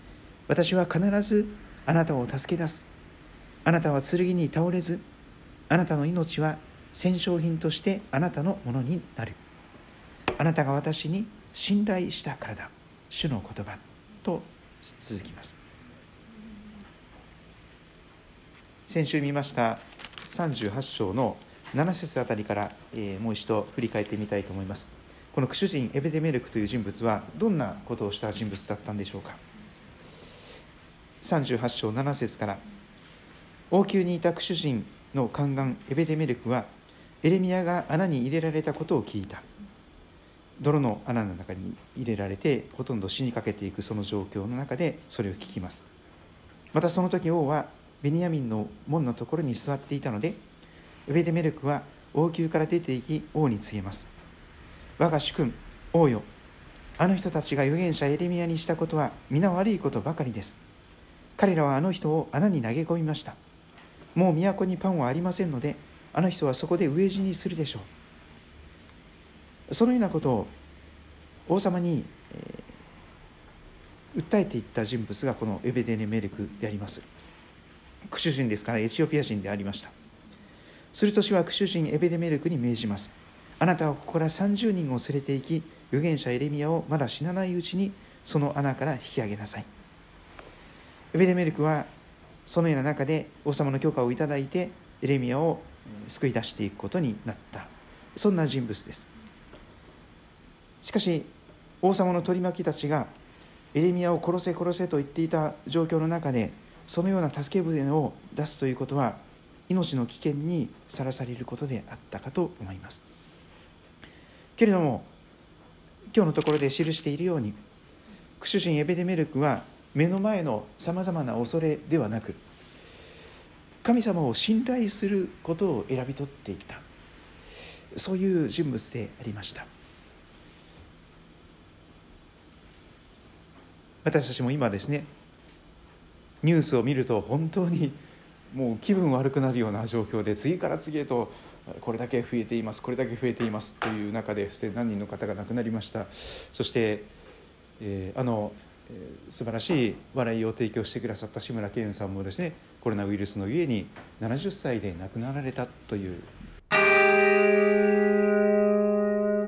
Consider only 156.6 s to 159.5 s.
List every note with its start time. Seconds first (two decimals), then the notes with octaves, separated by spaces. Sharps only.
156.72 G#3 G4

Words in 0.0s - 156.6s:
私は必ずあなたを助け出す。あなたは剣に倒れずあなたの命は戦勝品としてあなたのものになる。あなたが私に信頼したからだ主の言葉と続きます。先週見ました 38章の 7節あたりから、えー、もう一度振り返ってみたいと思います。このクシュ人エベデメルクという人物はどんなことをした人物だったんでしょうか。38章7節から 王宮にいたクシュ人の宦官エベデメルクはエレミアが穴に入れられたことを聞いた。泥の穴の中に入れられてほとんど死にかけていくその状況の中でそれを聞きます。またその時王はベニヤミンの門のところに座っていたのでエベデメルクは王宮から出て行き王に告げます。我が主君王よあの人たちが預言者エレミアにしたことは皆悪いことばかりです。彼らはあの人を穴に投げ込みました。もう都にパンはありませんのであの人はそこで飢え死にするでしょう。そのようなことを王様に、えー、訴えていった人物がこのエベデネメルクであります。クシュ人ですからエチオピア人でありました。すると主はクシュ人エベデメルクに命じます。あなたはここから30人を連れて行き預言者エレミアをまだ死なないうちに その穴から引き上げなさい。エベデメルクはそのような中で王様の許可をいただいてエレミアを救い出していくことになった。そんな人物です。しかし王様の取り巻きたちがエレミアを殺せ殺せと言っていた状況の中でそのような助け舟を出すということは命の危険にさらされることであったかと思います。けれども今日のところで記しているようにクシュ人エベデメルクは目の前のさまざまな恐れではなく神様を信頼することを選び取っていた。そういう人物でありました。私たちも今ですねニュースを見ると本当にもう気分悪くなるような状況で次から次へとこれだけ増えていますこれだけ増えていますという中で何人の方が亡くなりました。そして、えー、あの、え、素晴らしい笑いを提供してくださった志村けんさんもですねコロナウイルスのゆえに 70歳で亡くなられたという